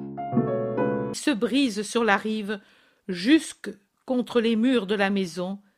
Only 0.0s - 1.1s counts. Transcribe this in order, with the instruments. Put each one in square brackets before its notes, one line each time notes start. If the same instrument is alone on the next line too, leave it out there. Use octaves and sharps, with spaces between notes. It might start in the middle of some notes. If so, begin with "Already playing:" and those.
Already playing: [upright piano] C#2
F5
B2 A3
C#5
C#2 B4